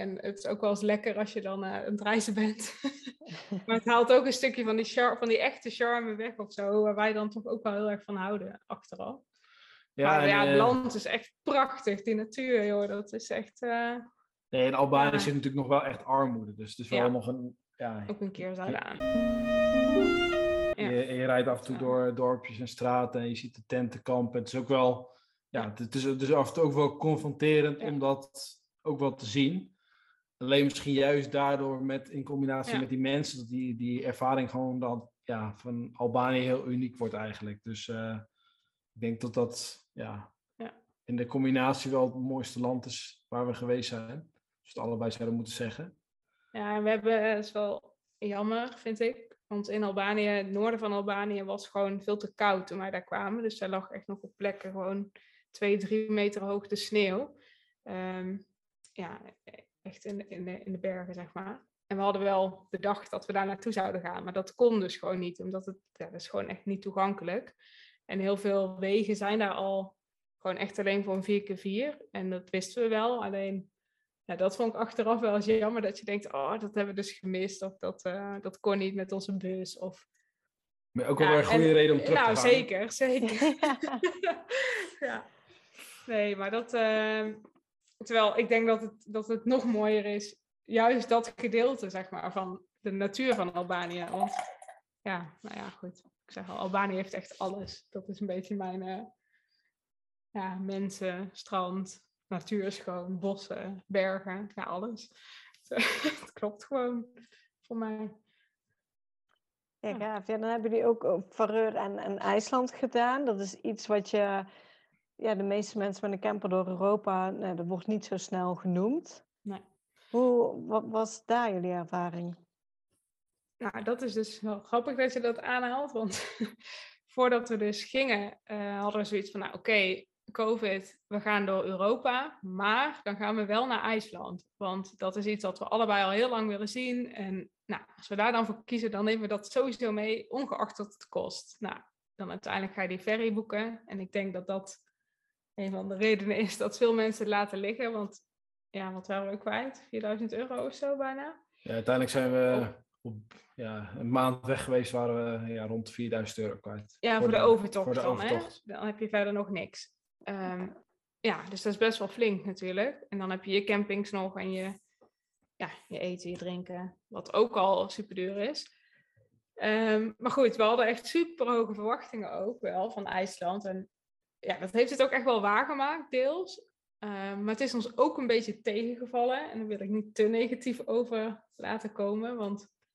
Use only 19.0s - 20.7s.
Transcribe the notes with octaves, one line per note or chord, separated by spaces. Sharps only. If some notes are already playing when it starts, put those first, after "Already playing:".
Already playing: C4 D#5
A#3
D#5
C4
D4
G4
F4 F5
D#5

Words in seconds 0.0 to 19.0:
En het is ook wel eens lekker als je dan uh, aan het reizen bent. maar het haalt ook een stukje van die, char van die echte charme weg of zo. Waar wij dan toch ook wel heel erg van houden, achteraf. Ja, maar en, ja, het uh, land is echt prachtig. Die natuur, joh, dat is echt... Uh, nee, in Albanië ja. zit natuurlijk nog wel echt armoede. Dus het is wel ja. nog een... Ja, ook een keer zouden aan.